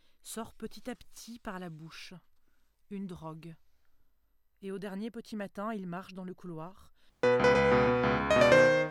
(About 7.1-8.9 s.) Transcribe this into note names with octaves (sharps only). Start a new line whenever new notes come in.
B2 B4
C#2 B4
C#2 B4
B2
B2
C#2
C#2
D#5
B2
D5
D#3 C5